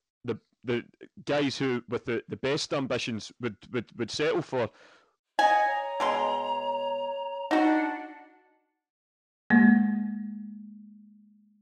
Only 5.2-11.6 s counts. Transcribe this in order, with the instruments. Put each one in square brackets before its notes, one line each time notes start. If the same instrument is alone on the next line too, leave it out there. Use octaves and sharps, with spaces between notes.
[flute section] D#5 F#5 [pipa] G#5
[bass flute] C#5 [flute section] A#5
[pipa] B2 G#3 C6
[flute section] D4 F#5 A5 [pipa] D#4 F#4
[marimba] G#3 A#3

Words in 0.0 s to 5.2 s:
the the guys who with the, the best ambitions would, would, would settle for.